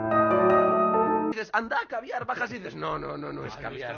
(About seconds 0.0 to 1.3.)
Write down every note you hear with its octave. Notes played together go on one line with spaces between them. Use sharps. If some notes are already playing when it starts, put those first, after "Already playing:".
Already playing: A2
D#5 D#6
F#3 D5 D6
D#5 D#6
A3
A4 A5
D#4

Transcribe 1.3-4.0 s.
dices, anda, caviar, bajas y dices, no, no, no, no es Ay, caviar,